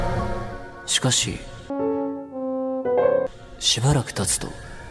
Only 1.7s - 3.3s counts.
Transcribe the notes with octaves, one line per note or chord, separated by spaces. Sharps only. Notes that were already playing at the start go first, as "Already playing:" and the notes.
Already playing: C#4
A4
C4
B3 B4
C5
C#5